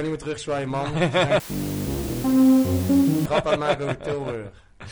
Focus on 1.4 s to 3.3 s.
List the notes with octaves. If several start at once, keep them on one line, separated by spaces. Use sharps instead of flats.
G1
C#2
E1
C4
F#2
C#4
D#3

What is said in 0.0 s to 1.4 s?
Tilburg. niet meer terugzwaaien, man. Ik ga een